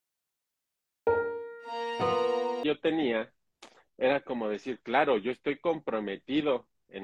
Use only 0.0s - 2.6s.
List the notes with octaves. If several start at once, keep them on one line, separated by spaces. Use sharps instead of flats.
A#4
A#3 A#5
B3 F4 F#5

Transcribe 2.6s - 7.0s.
yo tenía era como decir, claro, yo estoy comprometido en